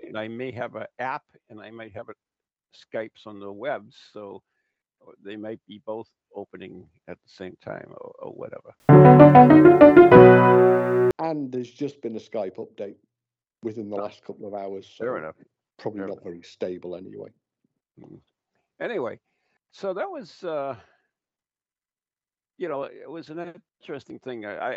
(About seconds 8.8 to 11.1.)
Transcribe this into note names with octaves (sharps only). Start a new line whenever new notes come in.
D3 F#3
B3
D4
B3
D#4
F4
D4
F4
B2 F#3 B4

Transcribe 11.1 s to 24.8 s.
And there's just been a Skype update within the last couple of hours. So Fair enough. Probably not very stable anyway. Hmm. Anyway, so that was, uh, you know, it was an interesting thing. I,